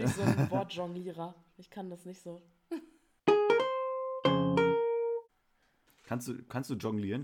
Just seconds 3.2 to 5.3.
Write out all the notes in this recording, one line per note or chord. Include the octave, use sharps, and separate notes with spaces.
G#4
A#4
C5
F2 C#3 C5
A#4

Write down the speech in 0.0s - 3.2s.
bin nicht so ein Wortjonglierer. Ich kann das nicht so.